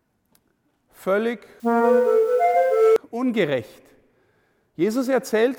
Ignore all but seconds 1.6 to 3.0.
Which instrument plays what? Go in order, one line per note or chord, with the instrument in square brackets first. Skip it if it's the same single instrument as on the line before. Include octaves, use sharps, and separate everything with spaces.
[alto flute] A#3
B4
A4
B4
F5
C5
A4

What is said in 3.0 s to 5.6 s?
ungerecht. Jesus erzählt